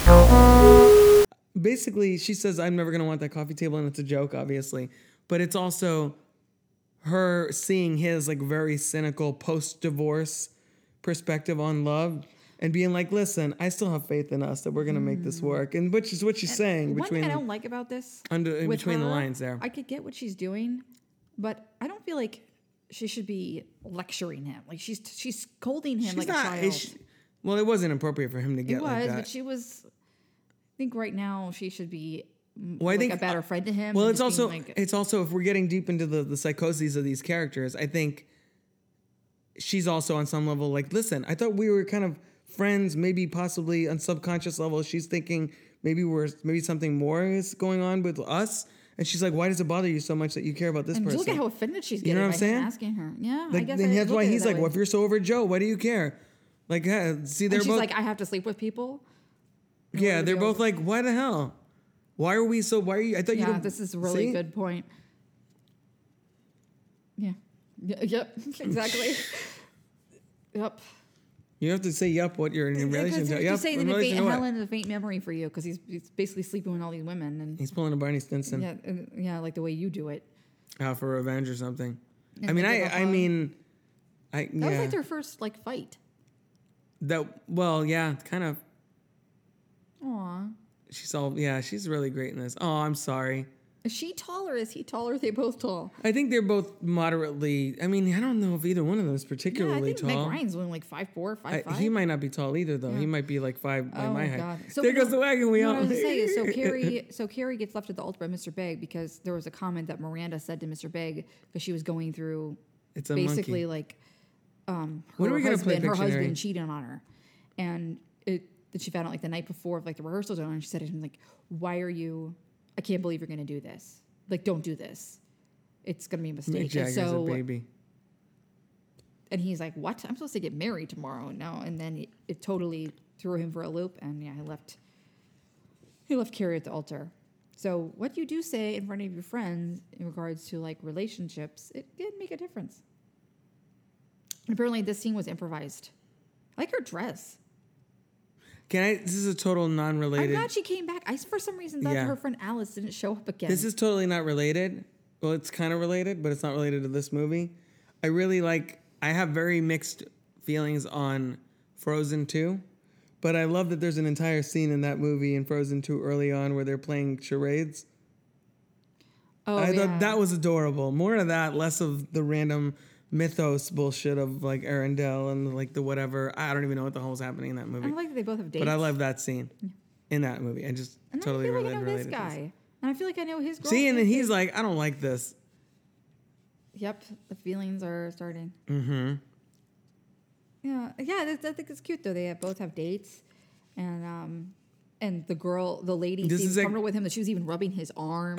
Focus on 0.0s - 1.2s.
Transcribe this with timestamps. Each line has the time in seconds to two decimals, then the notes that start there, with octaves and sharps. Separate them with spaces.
0.06 A#1 F3
0.28 B3
0.60 G#4